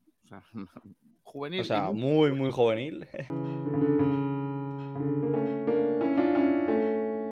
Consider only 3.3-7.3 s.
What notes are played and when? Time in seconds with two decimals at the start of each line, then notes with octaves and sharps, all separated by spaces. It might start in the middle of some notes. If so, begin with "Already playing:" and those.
Already playing: C#3 E3
3.66 D3
3.74 C#3
3.81 D3
3.99 C#3
4.95 C#3
5.00 D3
5.23 A#3
5.34 A3 C#4
5.67 A#3 D4
6.01 C#4 E4
6.18 D4 F4
6.35 C#4 E4
6.68 A3 C#4